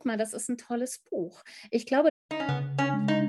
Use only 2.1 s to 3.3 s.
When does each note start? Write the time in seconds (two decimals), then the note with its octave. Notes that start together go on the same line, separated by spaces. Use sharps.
2.31 D#4
2.40 C#4
2.49 C#3 B3
2.79 C#4
2.93 G#3
3.08 D#4